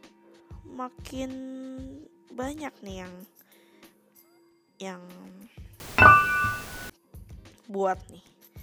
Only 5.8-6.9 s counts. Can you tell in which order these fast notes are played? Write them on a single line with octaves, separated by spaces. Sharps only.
E7 F#6 D6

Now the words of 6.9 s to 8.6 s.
buat nih.